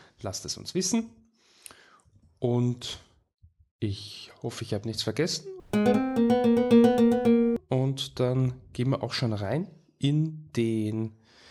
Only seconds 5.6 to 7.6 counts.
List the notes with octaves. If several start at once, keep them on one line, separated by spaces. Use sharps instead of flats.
G#3
B3
C4
A#3
B3
A#3
B3
A#3
B3
A#3
B3
A#3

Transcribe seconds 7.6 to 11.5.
Und dann gehen wir auch schon rein in den